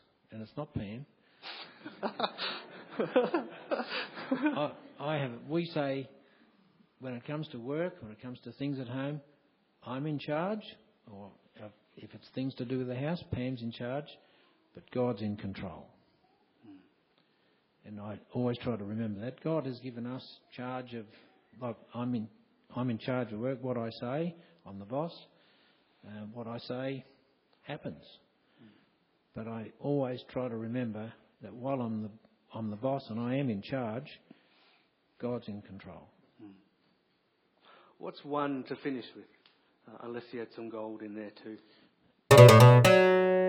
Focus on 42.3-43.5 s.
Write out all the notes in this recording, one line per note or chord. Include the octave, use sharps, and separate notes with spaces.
C#3
B2
A2
B2
F#3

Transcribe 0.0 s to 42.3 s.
and it's not Pam. I, I have. We say when it comes to work, when it comes to things at home, I'm in charge, or if- if it's things to do with the house, Pam's in charge, but God's in control. And I always try to remember that God has given us charge of, like I'm in, I'm in charge of work. What I say, I'm the boss. Uh, what I say happens. But I always try to remember that while I'm the I'm the boss and I am in charge, God's in control. What's one to finish with? Uh, unless you had some gold in there too.